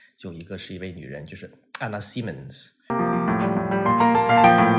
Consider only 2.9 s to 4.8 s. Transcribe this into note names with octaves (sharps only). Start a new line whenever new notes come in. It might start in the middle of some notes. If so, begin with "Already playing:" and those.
Already playing: C3 A#3 D6
F3
F3
A2
G3
A2
G3
A#2 C6
A#3 A#5
A#3 A5
A#2 F5
A5
F3 G5
A2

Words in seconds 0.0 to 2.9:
就一个是一位女人，就是 Anna Siemens，